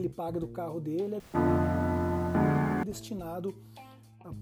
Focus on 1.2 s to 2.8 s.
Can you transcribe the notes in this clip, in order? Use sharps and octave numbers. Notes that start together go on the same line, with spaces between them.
F1 F2 D3 F3 B3
D2 D3 G#3 B3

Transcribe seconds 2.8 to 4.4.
destinado